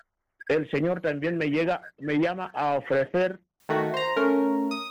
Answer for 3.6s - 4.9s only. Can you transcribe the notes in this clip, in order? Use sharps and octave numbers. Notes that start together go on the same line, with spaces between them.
D#3 A3 F#4
C5 A#5
A3 C#4 A#4
D#6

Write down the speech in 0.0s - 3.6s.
el Señor también me llega, me llama a ofrecer